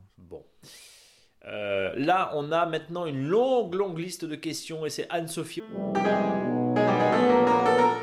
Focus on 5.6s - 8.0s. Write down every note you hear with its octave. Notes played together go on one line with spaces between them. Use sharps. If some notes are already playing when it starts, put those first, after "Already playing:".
Already playing: A3
F#1 F2 C3 E3 G3
G4
G#3 G#4
B1 B2 F#3
G#3 G#4
G3 G4
G#3 G#4
A#1 A#2 F#3 A3 B3 A4
A#3 A#4
A#3 A#4
A4
A#4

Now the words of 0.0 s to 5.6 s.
Bon. Euh, là, on a maintenant une longue, longue liste de questions et c'est Anne-Sophie.